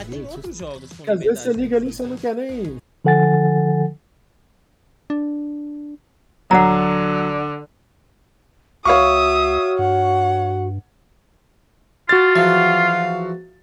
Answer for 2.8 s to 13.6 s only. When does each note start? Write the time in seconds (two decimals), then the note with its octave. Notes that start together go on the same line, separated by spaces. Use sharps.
3.05 D3 F3 A4 F#5 G#5 A6
5.10 D4
6.51 D#1 D3 F#3 F#5 A#5
8.85 C#2 F#4 C#5 E5 F5 C#6 D#6
9.79 G2 F#5
12.09 F4 F#4 A6
12.36 E2 F3 F#3 F5